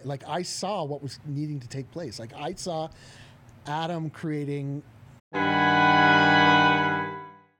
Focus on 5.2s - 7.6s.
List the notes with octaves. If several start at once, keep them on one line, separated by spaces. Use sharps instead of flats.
G2 D#3 F#5 G#5 B5